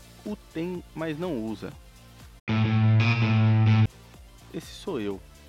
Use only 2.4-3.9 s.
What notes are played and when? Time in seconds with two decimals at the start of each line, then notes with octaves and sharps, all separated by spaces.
2.49 A2
2.65 A2
3.00 A#2
3.22 A2
3.67 A2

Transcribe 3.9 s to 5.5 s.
Esse sou eu,